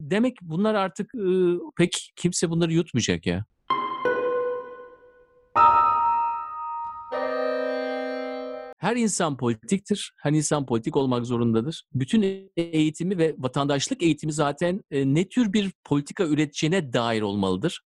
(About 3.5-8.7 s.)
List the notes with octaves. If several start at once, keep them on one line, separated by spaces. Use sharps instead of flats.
C6
B4
A#5 D#6 E6
C4 B4 D5 D#5